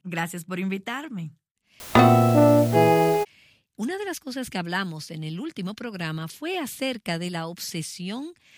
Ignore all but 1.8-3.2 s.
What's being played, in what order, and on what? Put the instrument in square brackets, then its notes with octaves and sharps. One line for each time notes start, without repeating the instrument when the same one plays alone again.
[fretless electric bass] A#2 [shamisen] B3 C4 F#4 [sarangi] E5
[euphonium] D4
[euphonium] E3 [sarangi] G#4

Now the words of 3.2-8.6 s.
Una de las cosas que hablamos en el último programa fue acerca de la obsesión